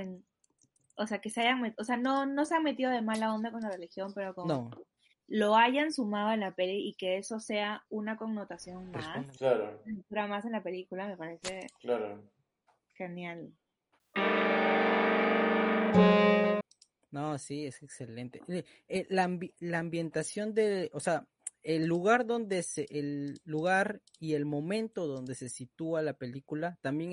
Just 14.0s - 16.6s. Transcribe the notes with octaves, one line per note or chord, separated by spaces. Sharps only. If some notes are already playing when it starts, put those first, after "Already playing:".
G3 A3 D#4 A#4 D5
F#3 G#3 C5 C#5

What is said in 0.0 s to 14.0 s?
En, o sea, que se hayan, o sea, no, no se han metido de mala onda con la religión, pero como lo hayan sumado en la peli y que eso sea una connotación más, claro. más en la película, me parece claro. genial.